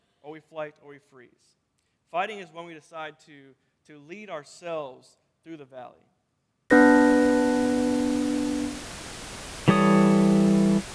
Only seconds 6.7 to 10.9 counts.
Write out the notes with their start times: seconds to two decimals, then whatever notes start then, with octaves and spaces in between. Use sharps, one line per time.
6.71 B3 D4 B4 A#6
9.68 E3 G3 A4 C#5 D#6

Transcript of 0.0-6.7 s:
or we flight or we freeze. Fighting is when we decide to, to lead ourselves through the valley.